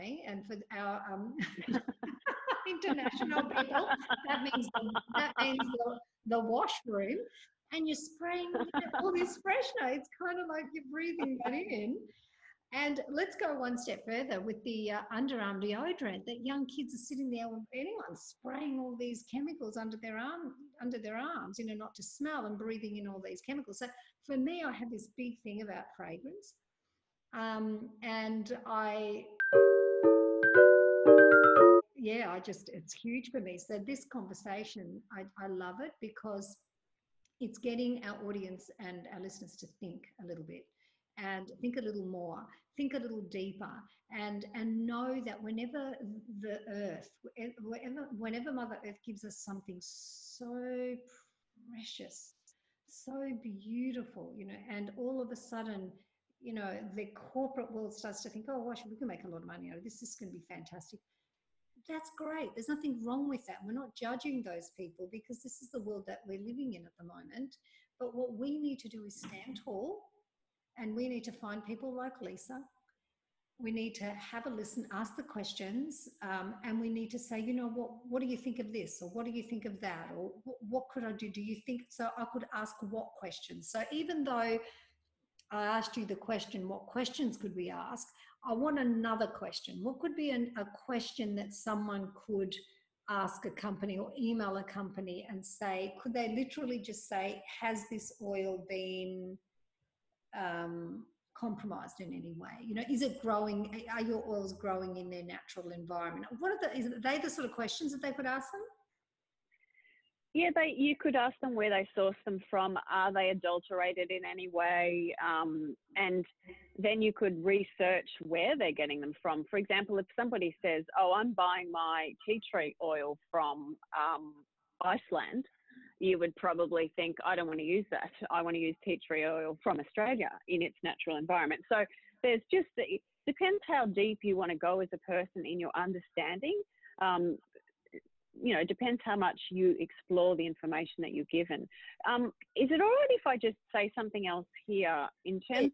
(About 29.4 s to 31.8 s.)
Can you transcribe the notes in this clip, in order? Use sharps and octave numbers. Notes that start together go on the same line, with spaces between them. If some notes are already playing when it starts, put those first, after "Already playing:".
Already playing: G6
G4 A#4 C#5
E4 A4 C#5
G6
F#4 B4 D5 F#6
D#4 G4 A#4 D5
G6
F6
E6
F4 A4 C#5 D#6